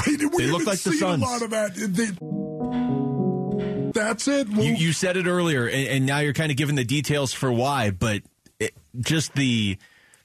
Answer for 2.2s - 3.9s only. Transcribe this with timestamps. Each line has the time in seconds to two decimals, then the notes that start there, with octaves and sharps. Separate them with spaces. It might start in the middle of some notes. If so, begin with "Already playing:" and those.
Already playing: D#3 B3
2.31 D#3
2.60 B3
2.89 C#3
3.18 F#3
3.48 G#3
3.76 C#3